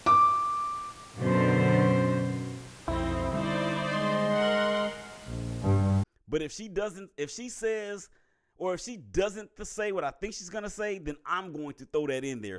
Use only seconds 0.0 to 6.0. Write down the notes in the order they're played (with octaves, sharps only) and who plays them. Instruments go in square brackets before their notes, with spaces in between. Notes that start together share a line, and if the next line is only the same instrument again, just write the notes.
[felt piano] D6
[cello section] F#2 B2 D3 C5
[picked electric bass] B1 F2 [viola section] C4 D#4 [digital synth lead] E4
[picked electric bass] D3 G3 [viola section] D#4 C5 D5
[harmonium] G#3 D#5 [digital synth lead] C6
[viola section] A#4 F#5
[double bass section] A#1
G2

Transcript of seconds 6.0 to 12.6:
but if she doesn't, if she says or if she doesn't say what I think she's going to say, then I'm going to throw that in there.